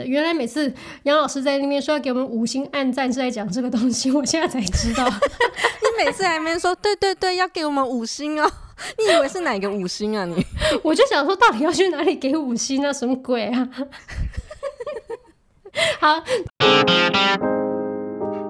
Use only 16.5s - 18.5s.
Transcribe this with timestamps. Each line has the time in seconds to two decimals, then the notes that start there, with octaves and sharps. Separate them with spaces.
16.61 D3 G#3 C4 D#4 G#4 C5
16.88 F3
17.14 G3
17.41 G#3 C4 D#4 G#4 C5
18.21 G#3 D#4 G4